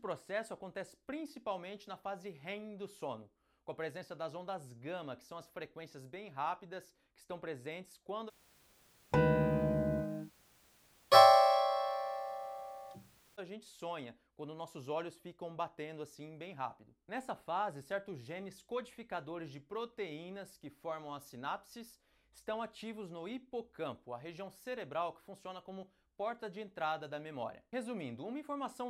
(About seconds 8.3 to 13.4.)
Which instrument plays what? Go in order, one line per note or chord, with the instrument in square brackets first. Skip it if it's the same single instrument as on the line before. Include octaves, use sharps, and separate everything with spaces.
[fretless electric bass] D2 [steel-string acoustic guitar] D#3 [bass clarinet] G#3 [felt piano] B4
[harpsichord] C#5 D5 E5 G5 C6 C#6